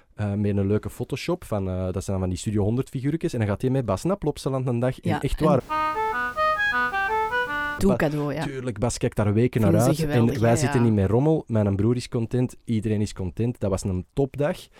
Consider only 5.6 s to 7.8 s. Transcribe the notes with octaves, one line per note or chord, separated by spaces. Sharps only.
D#4
A4
B3
D#5
G#5
B3
G4
A4
B4
D4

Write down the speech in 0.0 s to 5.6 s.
Eh, met een leuke Photoshop. Van, eh, dat zijn dan van die Studio 100 figuurtjes. En dan gaat hij met Bas Nap Plopsaland een dag. Ja, en echt een waar.